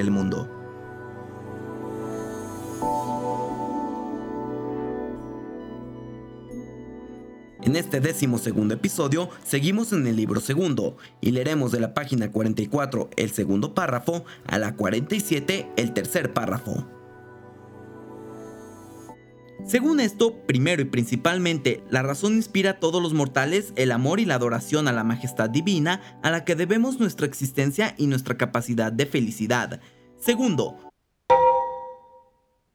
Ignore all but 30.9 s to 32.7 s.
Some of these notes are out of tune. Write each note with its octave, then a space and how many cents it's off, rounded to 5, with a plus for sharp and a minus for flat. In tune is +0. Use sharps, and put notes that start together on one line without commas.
C5 -25 G5 +40 A#5 +25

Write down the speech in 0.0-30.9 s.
el mundo. En este décimo segundo episodio seguimos en el libro segundo y leeremos de la página 44 el segundo párrafo a la 47 el tercer párrafo. Según esto, primero y principalmente, la razón inspira a todos los mortales el amor y la adoración a la majestad divina a la que debemos nuestra existencia y nuestra capacidad de felicidad. Segundo,